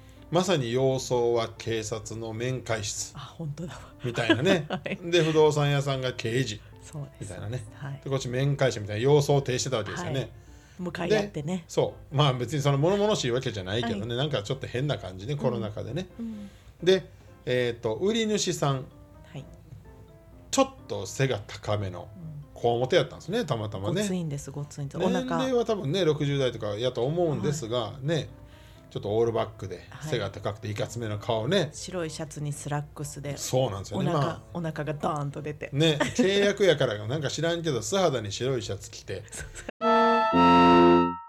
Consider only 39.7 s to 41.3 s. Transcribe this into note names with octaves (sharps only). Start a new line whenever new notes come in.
A#3 E5 A5
F2 F4 A#5 E6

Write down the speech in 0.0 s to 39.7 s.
まさに様相は警察の面会室あ本当だ。わみたいなね、 はい。で不動産屋さんが刑事。みたいなね。はい。でこっち面会者みたいな様相を呈してたわけですよね、はい。向かい合ってね。そう。まあ別にその物々しいわけじゃないけどね、なんかちょっと変な感じねコロナ禍でね、うん。でえっ、と売り主さん。はい。ちょっと背が高めのこわもてやったんですねたまたまね。ごついんですごついんです。お年腹齢は多分ね60代とかやと思うんですが、ね ちょっとオールバックではい。背が高くていかつめの顔ね、白いシャツにスラックスでそうなんですよお腹、ねまお腹がドーンと出て。あね契約やからなんか知らんけど素肌に白いシャツ着て